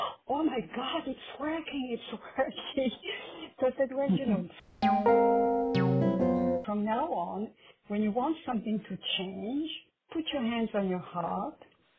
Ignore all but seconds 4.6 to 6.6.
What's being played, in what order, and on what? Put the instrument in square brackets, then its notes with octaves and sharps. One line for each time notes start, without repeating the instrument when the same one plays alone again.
[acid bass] G#3 [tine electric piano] A3 [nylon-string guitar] G5
[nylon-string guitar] C4 A4 [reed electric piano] A#4 [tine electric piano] F5 A#5
[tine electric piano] C3 [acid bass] F#3
[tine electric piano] G3 [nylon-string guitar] C4 E4
[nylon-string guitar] F2 F4 C5 [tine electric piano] B3